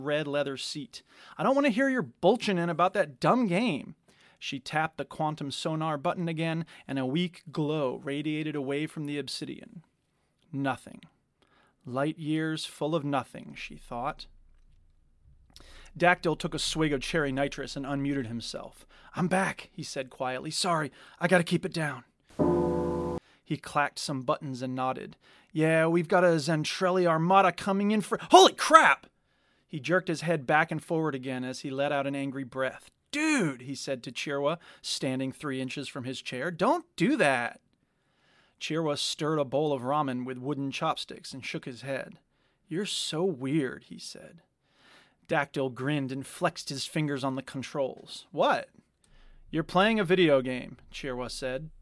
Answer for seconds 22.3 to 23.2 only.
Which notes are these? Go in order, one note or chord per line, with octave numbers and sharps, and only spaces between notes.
E2 D3 F3 B3 D4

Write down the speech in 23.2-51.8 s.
He clacked some buttons and nodded. Yeah, we've got a Zentrelli armada coming in for. Holy crap! He jerked his head back and forward again as he let out an angry breath. Dude, he said to Chirwa, standing three inches from his chair, don't do that. Chirwa stirred a bowl of ramen with wooden chopsticks and shook his head. You're so weird, he said. Dactyl grinned and flexed his fingers on the controls. What? You're playing a video game, Chirwa said,